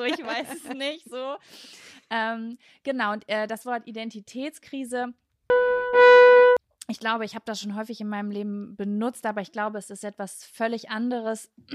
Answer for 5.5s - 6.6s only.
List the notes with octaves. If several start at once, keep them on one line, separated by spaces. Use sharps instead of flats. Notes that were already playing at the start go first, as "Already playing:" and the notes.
Already playing: B4
B4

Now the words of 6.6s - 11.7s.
Ich glaube, ich habe das schon häufig in meinem Leben benutzt, aber ich glaube, es ist etwas völlig anderes,